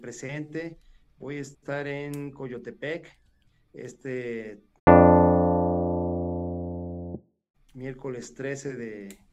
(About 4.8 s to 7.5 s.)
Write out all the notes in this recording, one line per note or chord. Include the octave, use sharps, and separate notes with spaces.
F2 D4